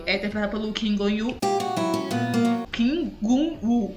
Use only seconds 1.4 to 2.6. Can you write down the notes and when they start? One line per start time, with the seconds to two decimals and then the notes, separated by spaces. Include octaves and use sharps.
1.42 A#2 G4
1.60 F#4
1.77 F#3 E4
1.94 C#4
2.11 A#2 B3
2.34 A#3
2.45 F#3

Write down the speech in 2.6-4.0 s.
Kim Gun-woo.